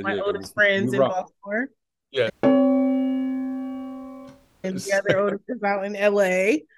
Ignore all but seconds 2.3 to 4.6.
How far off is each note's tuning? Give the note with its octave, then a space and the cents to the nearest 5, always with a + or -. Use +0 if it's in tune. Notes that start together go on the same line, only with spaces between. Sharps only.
C4 +0 C#5 +25